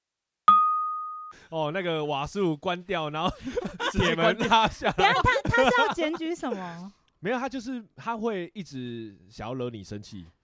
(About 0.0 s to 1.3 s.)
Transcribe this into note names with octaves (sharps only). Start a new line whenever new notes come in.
D#6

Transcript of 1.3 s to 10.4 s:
哦那个瓦斯炉关掉，然后铁门拉下来，等一下他他是要检举什么？没有，他就是他会一直想要惹你生气，